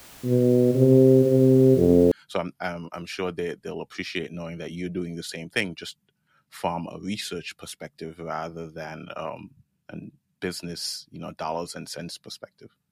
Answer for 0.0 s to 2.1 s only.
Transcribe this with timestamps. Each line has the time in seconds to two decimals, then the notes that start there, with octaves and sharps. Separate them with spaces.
0.24 B2
0.74 C3
1.26 C3
1.76 F2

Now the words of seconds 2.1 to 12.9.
So I'm I'm, I'm sure they they'll appreciate knowing that you're doing the same thing, just from a research perspective rather than um, and business, you know, dollars and cents perspective.